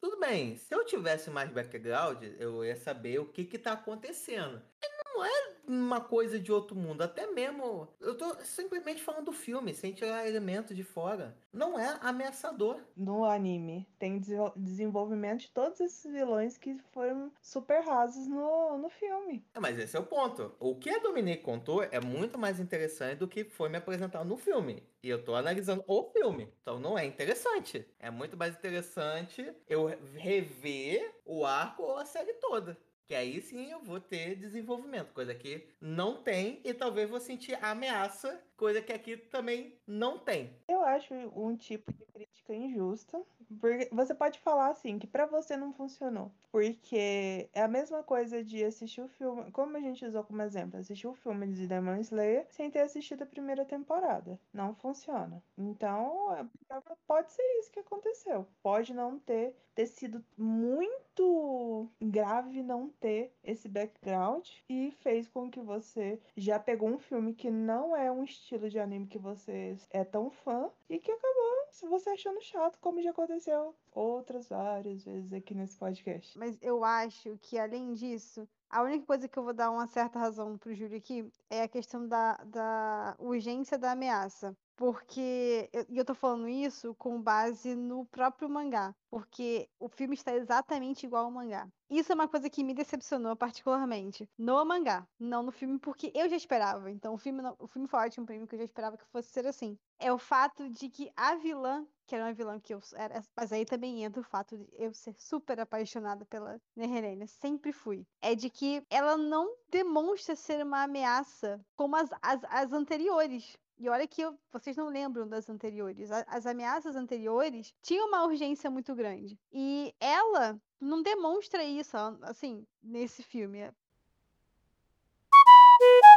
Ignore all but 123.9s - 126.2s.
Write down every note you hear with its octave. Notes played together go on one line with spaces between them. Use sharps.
C#6
B5
B4
G#5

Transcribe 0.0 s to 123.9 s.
Tudo bem, se eu tivesse mais background, eu ia saber o que que tá acontecendo. Não é uma coisa de outro mundo, até mesmo. Eu tô simplesmente falando do filme, sem tirar elementos de fora. Não é ameaçador. No anime tem desenvol- desenvolvimento de todos esses vilões que foram super rasos no, no filme. É, Mas esse é o ponto. O que a Dominique contou é muito mais interessante do que foi me apresentado no filme. E eu tô analisando o filme. Então não é interessante. É muito mais interessante eu rever o arco ou a série toda. Que aí sim eu vou ter desenvolvimento, coisa que não tem, e talvez vou sentir ameaça, coisa que aqui também não tem. Eu acho um tipo de crítica injusta, porque você pode falar assim que pra você não funcionou, porque é a mesma coisa de assistir o filme, como a gente usou como exemplo, assistir o filme de Demon Slayer sem ter assistido a primeira temporada, não funciona. Então, é, pode ser isso que aconteceu. Pode não ter ter sido muito grave não ter esse background e fez com que você já pegou um filme que não é um estilo de anime que você é tão fã e que acabou se você achando chato, como já aconteceu outras várias vezes aqui nesse podcast. Mas eu acho que, além disso, a única coisa que eu vou dar uma certa razão pro Júlio aqui é a questão da, da urgência da ameaça. Porque, eu, eu tô falando isso com base no próprio mangá, porque o filme está exatamente igual ao mangá. Isso é uma coisa que me decepcionou particularmente no mangá, não no filme, porque eu já esperava. Então o filme, o filme foi ótimo pra mim, porque eu já esperava que fosse ser assim. É o fato de que a vilã, que era uma vilã que eu era, mas aí também entra o fato de eu ser super apaixonada pela Nehelena, sempre fui. É de que ela não demonstra ser uma ameaça como as, as, as anteriores. E olha que eu, vocês não lembram das anteriores. As ameaças anteriores tinham uma urgência muito grande. E ela não demonstra isso, assim, nesse filme.